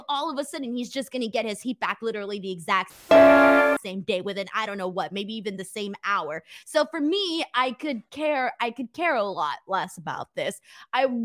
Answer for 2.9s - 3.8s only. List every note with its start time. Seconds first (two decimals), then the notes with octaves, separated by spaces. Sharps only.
3.11 C#4 F4 A4 D5 E5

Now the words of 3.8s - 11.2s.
same day within i don't know what maybe even the same hour. So for me i could care i could care a lot less about this. I